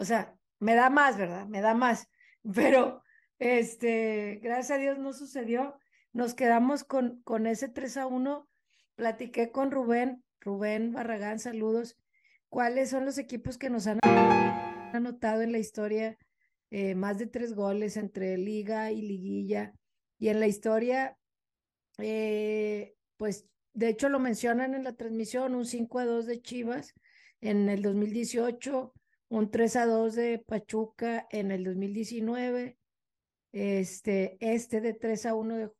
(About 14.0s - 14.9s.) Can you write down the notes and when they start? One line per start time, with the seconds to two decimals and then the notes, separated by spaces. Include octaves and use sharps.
14.03 A#2 G3 A#3 G#5
14.17 A5
14.30 G#5